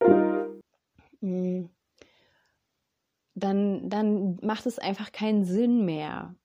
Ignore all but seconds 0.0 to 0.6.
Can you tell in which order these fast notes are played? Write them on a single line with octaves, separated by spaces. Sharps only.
A#4 F4 G3 D#4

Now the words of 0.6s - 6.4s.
Hm dann, dann macht es einfach keinen Sinn mehr.